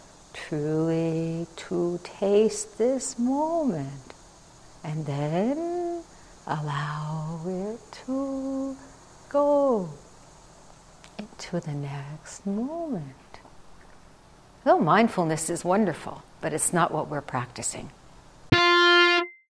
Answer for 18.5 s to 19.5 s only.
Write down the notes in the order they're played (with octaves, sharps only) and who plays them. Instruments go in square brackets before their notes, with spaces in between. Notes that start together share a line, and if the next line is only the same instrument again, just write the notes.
[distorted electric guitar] F4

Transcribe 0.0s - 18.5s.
truly to taste this moment. And then allow it to go into the next moment. Well, mindfulness is wonderful, but it's not what we're practicing.